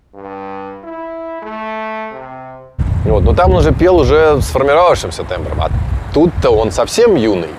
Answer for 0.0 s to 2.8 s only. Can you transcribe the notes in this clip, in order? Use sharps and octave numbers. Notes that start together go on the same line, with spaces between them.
G2
E4
A3
C3